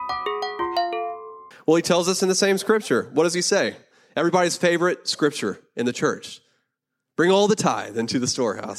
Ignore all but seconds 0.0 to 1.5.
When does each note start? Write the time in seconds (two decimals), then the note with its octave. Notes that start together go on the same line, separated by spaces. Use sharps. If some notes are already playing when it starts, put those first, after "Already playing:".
Already playing: B5 D#6
0.09 F#5 D6
0.26 G#4
0.42 F#5
0.59 F4 C6
0.77 F5
0.93 A4